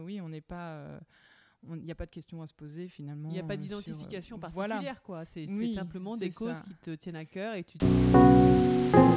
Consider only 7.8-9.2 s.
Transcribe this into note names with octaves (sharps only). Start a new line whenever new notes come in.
B1 F#2
C#3 B3 F#4
A#2 E3 F3 C4 G#4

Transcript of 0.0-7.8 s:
oui, on n'est pas. Il n'y a pas de question à se poser finalement. Il n'y a pas euh, d'identification euh, particulière, Voilà. quoi. C'est Oui, simplement des causes ça. qui te tiennent à cœur et tu